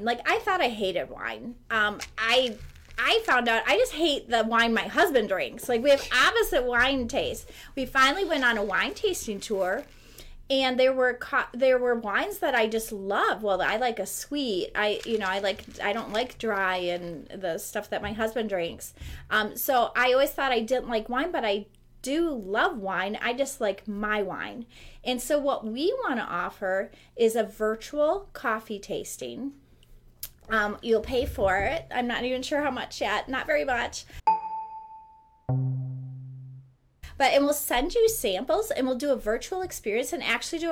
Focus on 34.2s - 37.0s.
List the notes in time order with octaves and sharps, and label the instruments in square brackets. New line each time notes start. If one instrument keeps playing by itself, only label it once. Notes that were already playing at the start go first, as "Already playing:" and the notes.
[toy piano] A5
[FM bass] C3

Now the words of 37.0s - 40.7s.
But and we'll send you samples and we'll do a virtual experience and actually do